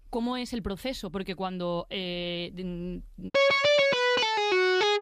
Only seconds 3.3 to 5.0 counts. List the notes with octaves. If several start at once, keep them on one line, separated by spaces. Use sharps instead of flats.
C#5
C#5
D5
C#5
B4
B4
A4
G#4
F#4
G#4